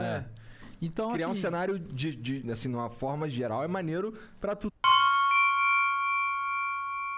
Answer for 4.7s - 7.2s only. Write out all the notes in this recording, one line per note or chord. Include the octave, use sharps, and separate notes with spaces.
C6 C#6 F6 C#7
D7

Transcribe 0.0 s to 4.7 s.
É. Então, Criar um assim, cenário de, de, assim, numa forma geral é maneiro pra tu